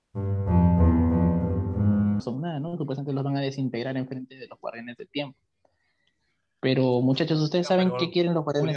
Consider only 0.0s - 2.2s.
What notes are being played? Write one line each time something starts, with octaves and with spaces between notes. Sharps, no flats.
G2
F2
E2
F2
G2
G#2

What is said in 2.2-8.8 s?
son nada, ¿no? Supuestamente los van a desintegrar en frente de los guardianes del tiempo. Pero muchachos, ¿ustedes saben pero, qué quieren los guardianes